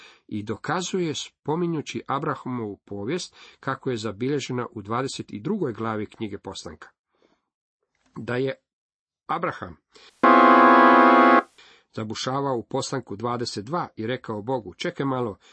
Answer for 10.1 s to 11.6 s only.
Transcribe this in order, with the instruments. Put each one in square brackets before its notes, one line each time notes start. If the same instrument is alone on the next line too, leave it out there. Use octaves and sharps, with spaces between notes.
[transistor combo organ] B3 C4 E4 F4 G#4 C#5